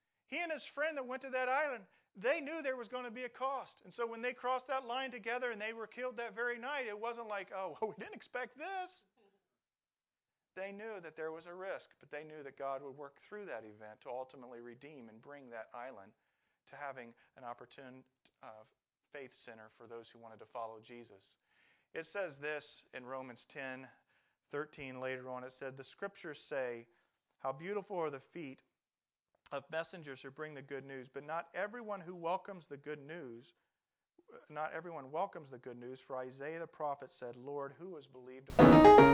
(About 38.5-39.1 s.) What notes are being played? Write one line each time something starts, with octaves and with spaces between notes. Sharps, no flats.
D#2 C#3 E3 B3
D#4
G#4
C#3 A#4